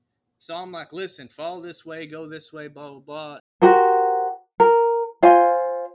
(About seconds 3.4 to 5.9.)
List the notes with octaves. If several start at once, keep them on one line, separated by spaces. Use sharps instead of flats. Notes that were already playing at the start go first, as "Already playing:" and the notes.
F#4 G4 A#4 C5
A#4
F4 C5 F5 G#5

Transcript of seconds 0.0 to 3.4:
So I'm like, listen, follow this way, go this way, blah blah blah.